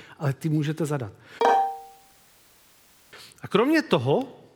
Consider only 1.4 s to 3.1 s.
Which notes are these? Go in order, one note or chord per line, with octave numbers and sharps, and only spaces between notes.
A#4 G5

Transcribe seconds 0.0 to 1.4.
ale ty můžete zadat.